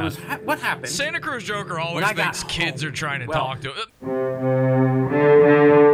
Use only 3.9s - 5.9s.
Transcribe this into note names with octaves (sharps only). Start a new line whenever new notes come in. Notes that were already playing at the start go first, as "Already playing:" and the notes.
C3
C3
D3
D3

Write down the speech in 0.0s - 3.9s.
was ha- what happened? Santa Cruz Joker always thinks kids home, are trying to well- talk to him.